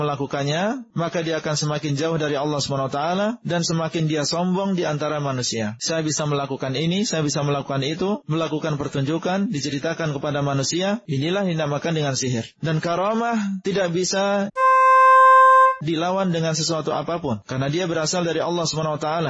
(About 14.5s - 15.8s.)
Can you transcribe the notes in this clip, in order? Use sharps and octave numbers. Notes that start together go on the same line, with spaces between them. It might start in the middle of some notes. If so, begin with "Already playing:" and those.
C5